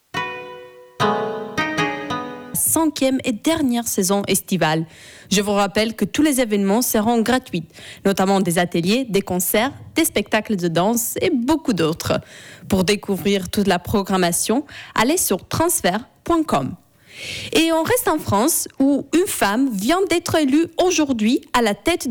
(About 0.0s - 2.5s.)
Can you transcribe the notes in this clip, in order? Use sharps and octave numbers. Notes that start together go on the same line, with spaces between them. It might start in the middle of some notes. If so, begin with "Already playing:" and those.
F#4 B4
F#3 G#3 A3 B3
D#4 G4 G5
D4 G#4 C#5 D#5
B3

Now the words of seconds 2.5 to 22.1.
cinquième et dernière saison estivale. Je vous rappelle que tous les événements seront gratuits, notamment des ateliers, des concerts, des spectacles de danse et beaucoup d'autres. Pour découvrir toute la programmation, allez sur transfert.com. Et on reste en France où une femme vient d'être élue aujourd'hui à la tête